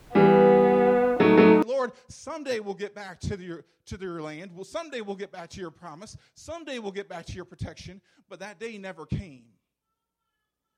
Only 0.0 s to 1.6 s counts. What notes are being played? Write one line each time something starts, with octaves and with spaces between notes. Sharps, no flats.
E3 G3 B3
F#3 A3 D#4
F#3 A3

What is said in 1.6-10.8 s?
Lord, someday we'll get back to your, to your land. Well, someday we'll get back to your promise. Someday we'll get back to your protection. But that day never came.